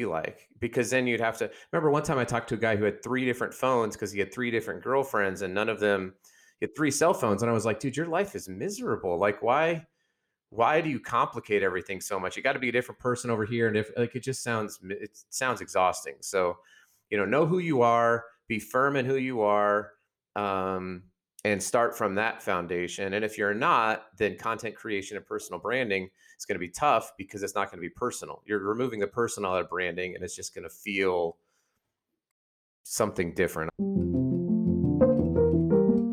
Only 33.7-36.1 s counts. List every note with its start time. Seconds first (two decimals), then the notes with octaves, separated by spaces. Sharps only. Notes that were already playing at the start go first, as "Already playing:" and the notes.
33.79 G3
33.96 F2
34.14 C3
34.31 F3
34.48 A3
34.66 F2
34.83 D3
35.01 A#3 C5
35.19 E2
35.36 E2 A#4
35.53 E3
35.70 G3 A#4
35.88 A#3